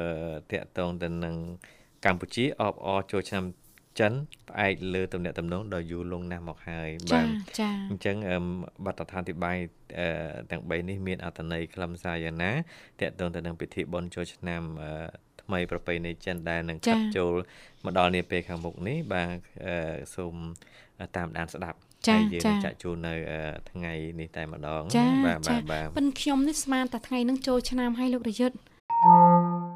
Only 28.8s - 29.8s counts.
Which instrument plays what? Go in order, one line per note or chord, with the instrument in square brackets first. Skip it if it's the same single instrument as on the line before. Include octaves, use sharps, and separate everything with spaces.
[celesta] A#5
[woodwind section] F3 [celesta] A5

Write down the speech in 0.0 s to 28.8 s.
តកតងទៅនឹងកម្ពុជាអបអរចូលឆ្នាំចិនផ្អែកលើទំនាក់ទំនងដ៏យូរលង់ណាស់មកហើយបាទចា៎អញ្ចឹងបទដ្ឋានទីបាយ ទាំង3នេះមានអត្ថន័យខ្លឹមសារយ៉ាងណាតកតងទៅនឹងពិធីបុណ្យចូលឆ្នាំ ថ្មីប្រពៃណីចិនដែលនឹងកាត់ចូលមកដល់នាពេលខាងមុខនេះបាទសូមតាមដានស្ដាប់ចាយើងចាក់ជូននៅថ្ងៃនេះតែម្ដងបាទបាទបាទប៉ិនខ្ញុំនេះស្មានតែថ្ងៃនឹងចូលឆ្នាំឲ្យលោករយុទ្ធ